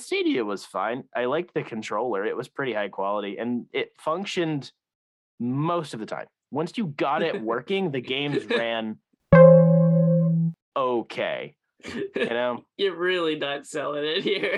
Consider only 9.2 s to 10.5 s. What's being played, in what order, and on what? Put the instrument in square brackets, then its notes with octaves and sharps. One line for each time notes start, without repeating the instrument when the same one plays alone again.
[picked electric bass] E3 [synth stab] C5 C#5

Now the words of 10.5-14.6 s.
okay. You know? You're really not selling it here.